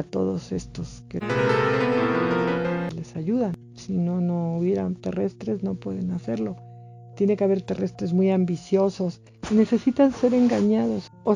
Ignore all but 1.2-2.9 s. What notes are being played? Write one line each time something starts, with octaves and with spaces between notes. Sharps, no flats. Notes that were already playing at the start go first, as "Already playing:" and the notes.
Already playing: A#2 G#3
C3 B4
A#4
C3 A4
A#4
C3
C5
B3 B4
A4
A2
A#4
F3 B4
F3 A#4
C#4 B4
F3 C5